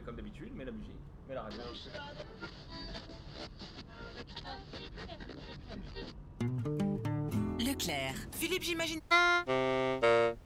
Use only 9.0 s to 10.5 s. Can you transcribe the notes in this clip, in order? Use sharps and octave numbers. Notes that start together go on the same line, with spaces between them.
F4
C3
A#2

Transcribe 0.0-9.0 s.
comme d'habitude, mets la musique, mets la radio. Leclerc. Philippe, j'imagine